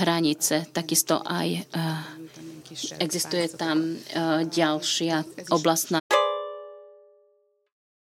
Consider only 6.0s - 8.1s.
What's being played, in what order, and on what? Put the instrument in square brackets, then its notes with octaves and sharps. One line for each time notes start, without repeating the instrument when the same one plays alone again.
[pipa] G#4 B4 C5 D5